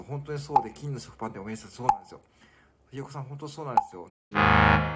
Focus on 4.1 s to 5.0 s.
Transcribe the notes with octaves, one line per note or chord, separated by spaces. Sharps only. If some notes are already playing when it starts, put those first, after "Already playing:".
D#2 G#2